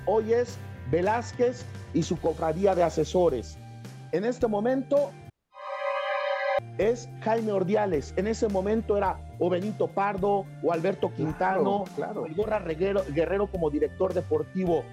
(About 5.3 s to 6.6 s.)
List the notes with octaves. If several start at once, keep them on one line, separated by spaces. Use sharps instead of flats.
C#5 D5 G5 B5 C6 D#6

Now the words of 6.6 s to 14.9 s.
es Jaime Ordiales. En ese momento era o Benito Pardo o Alberto Quintano, claro. el Gorra Reguero- Guerrero como director deportivo.